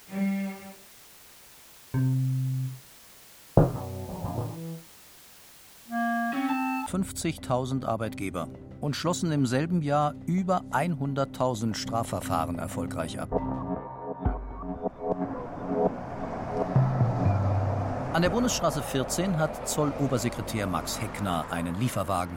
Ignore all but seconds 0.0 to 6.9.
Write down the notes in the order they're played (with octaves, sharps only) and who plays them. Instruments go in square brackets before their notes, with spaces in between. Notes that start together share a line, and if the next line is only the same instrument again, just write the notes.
[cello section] G3
[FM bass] C3
[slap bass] B2 D3 D#3 G#3
F#2 B2
E1 F#3
F2 A#2 D3
A2 D3 D#3 G3
E3
[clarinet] A#3
[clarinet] C4 [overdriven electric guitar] C#4
[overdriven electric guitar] A5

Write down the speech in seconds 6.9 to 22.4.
50.000 Arbeitgeber und schlossen im selben Jahr über 100.000 Strafverfahren erfolgreich ab. An der Bundesstraße 14 hat Zollobersekretär Max Heckner einen Lieferwagen